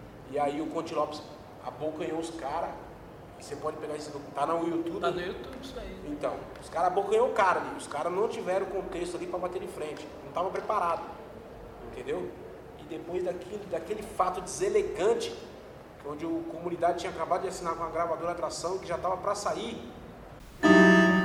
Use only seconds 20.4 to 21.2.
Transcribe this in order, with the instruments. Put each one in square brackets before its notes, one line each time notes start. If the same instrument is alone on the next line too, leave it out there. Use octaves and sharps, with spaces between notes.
[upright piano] G2 D#4 G4 [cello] F#3 G3 [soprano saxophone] E4 [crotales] D#6 A6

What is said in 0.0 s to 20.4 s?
E aí o Conte Lopes abocanhou os caras, você pode pegar isso, tá no YouTube. Tá no YouTube isso aí. Então, os caras abocanhou o cara ali, os caras não tiveram contexto ali para bater de frente, não estavam preparados, entendeu? E depois daquilo, daquele fato deselegante, onde a comunidade tinha acabado de assinar com a gravadora Atração, que já estava para sair,